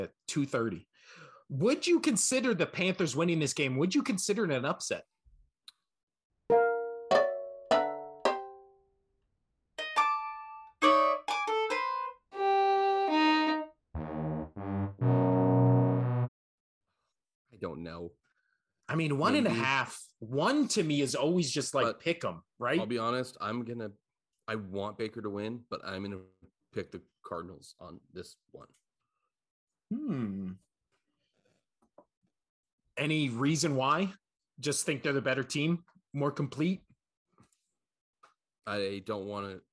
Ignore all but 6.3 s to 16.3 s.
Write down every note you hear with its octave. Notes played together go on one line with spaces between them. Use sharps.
A#4 F5
F#4 C#5 D5 E5
D3 D4 B4 E5 F#5 A#5
G4 C5
D#5
A5 D6
D#4 C#5 D5 E5
G#5 D6
A4
B4 C5
G4
D#4
D#2
G2
F#2 B2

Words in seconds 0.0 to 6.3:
at two thirty. Would you consider the Panthers winning this game? Would you consider it an upset?